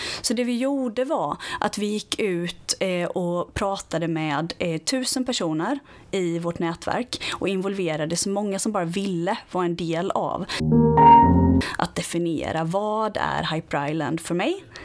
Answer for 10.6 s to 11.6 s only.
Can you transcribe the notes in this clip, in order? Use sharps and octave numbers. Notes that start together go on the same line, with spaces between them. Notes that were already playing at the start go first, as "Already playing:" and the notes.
Already playing: D#2
A#3
C#3 A#5
F1